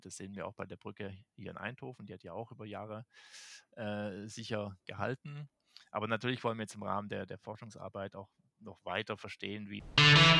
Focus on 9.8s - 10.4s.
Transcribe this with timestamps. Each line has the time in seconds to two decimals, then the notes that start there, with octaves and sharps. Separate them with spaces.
9.98 D3
10.16 E3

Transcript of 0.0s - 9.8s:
Das sehen wir auch bei der Brücke hier in Eindhoven. Die hat ja auch über Jahre äh, sicher gehalten. Aber natürlich wollen wir jetzt im Rahmen der, der Forschungsarbeit auch noch weiter verstehen, wie